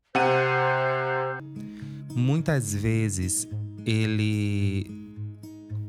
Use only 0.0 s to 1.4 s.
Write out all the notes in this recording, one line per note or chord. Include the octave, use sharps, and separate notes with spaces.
C3 C5 F#5 G6 D#7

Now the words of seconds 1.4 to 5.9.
Muitas vezes ele